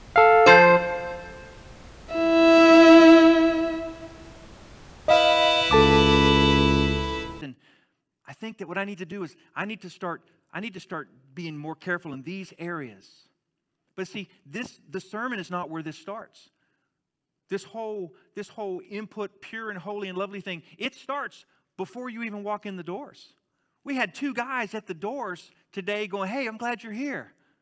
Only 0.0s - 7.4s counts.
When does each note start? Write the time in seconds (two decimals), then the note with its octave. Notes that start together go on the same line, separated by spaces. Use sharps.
0.16 A4 F5
0.46 F3 C5
2.15 E4 E5
5.08 E4 B4 D#5 F5
5.71 C#2 A4 A5 D6